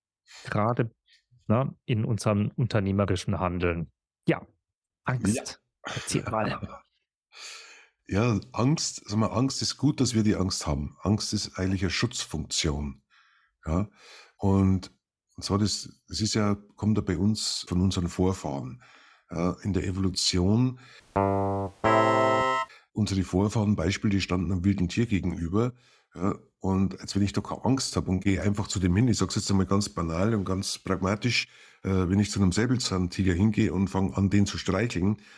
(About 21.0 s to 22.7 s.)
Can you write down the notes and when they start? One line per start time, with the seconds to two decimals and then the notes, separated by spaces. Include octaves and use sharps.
21.16 G2
21.84 A2 C3 E4 E5 A#5 C6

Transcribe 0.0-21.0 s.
gerade ne, in unserem unternehmerischen Handeln. Ja, Angst. Ja. Erzähl mal. Ja, Angst, sag mal, Angst ist gut, dass wir die Angst haben. Angst ist eigentlich eine Schutzfunktion. Ja, und, und zwar das, das ist ja, kommt ja bei uns von unseren Vorfahren. Ja, in der Evolution